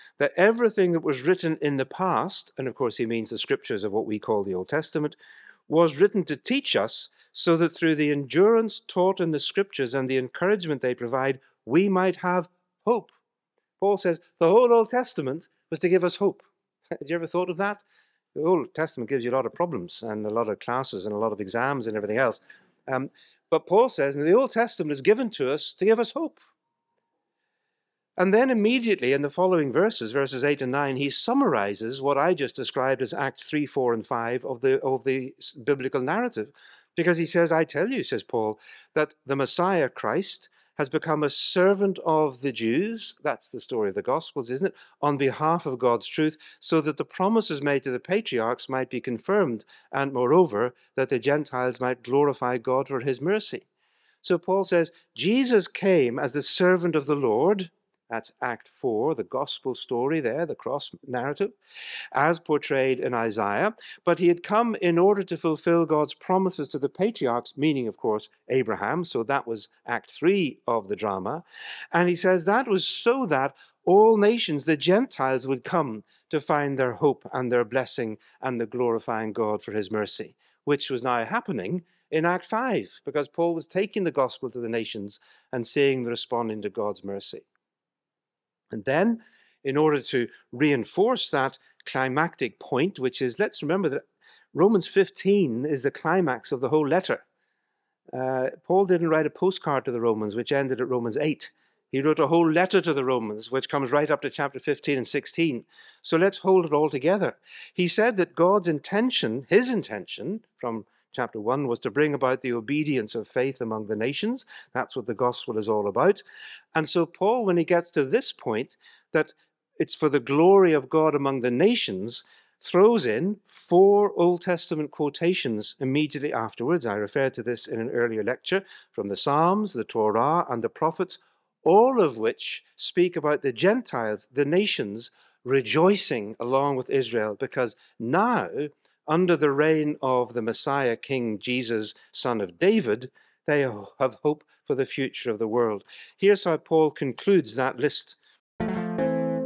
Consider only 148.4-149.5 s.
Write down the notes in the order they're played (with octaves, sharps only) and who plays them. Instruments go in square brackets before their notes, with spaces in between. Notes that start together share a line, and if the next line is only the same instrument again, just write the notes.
[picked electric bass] F3 [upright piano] A3
[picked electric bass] F#3
F3
[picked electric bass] E3 [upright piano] C4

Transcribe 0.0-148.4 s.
that everything that was written in the past, and of course he means the scriptures of what we call the Old Testament, was written to teach us so that through the endurance taught in the scriptures and the encouragement they provide, we might have hope. Paul says the whole Old Testament was to give us hope. Had you ever thought of that? The Old Testament gives you a lot of problems and a lot of classes and a lot of exams and everything else. Um, but Paul says the Old Testament is given to us to give us hope. And then immediately in the following verses, verses 8 and 9, he summarizes what I just described as Acts 3, 4, and 5 of the, of the biblical narrative. Because he says, I tell you, says Paul, that the Messiah Christ has become a servant of the Jews. That's the story of the Gospels, isn't it? On behalf of God's truth, so that the promises made to the patriarchs might be confirmed, and moreover, that the Gentiles might glorify God for his mercy. So Paul says, Jesus came as the servant of the Lord that's Act 4, the gospel story there, the cross narrative, as portrayed in Isaiah. But he had come in order to fulfill God's promises to the patriarchs, meaning, of course, Abraham. So that was Act 3 of the drama. And he says that was so that all nations, the Gentiles, would come to find their hope and their blessing and the glorifying God for his mercy, which was now happening in Act 5, because Paul was taking the gospel to the nations and seeing them responding to God's mercy. And then, in order to reinforce that climactic point, which is, let's remember that Romans 15 is the climax of the whole letter. Uh, Paul didn't write a postcard to the Romans, which ended at Romans 8. He wrote a whole letter to the Romans, which comes right up to chapter 15 and 16. So let's hold it all together. He said that God's intention, his intention, from chapter 1 was to bring about the obedience of faith among the nations. That's what the gospel is all about. And so, Paul, when he gets to this point, that it's for the glory of God among the nations, throws in four Old Testament quotations immediately afterwards. I referred to this in an earlier lecture from the Psalms, the Torah, and the prophets, all of which speak about the Gentiles, the nations, rejoicing along with Israel, because now under the reign of the Messiah, King Jesus, son of David, they have hope for the future of the world. Here's how Paul concludes that list.